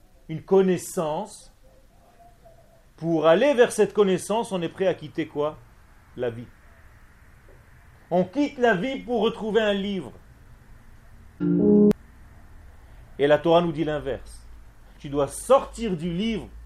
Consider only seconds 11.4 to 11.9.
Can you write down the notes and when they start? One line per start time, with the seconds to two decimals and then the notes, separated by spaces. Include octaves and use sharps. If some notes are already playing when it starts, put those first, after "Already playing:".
Already playing: D3 F3
11.59 G#3